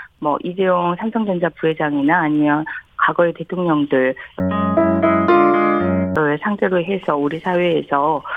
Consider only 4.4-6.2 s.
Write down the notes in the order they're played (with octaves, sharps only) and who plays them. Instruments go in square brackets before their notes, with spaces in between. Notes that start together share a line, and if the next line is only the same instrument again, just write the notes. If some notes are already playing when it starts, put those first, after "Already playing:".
Already playing: [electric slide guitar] F#2
G#3
[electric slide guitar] F#2 [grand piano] E4
[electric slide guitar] G#3 [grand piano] E4
[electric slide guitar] D3 [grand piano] F4
[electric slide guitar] G#3
F#2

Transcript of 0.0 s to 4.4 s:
뭐 이재용 삼성전자 부회장이나 아니면 과거의 대통령들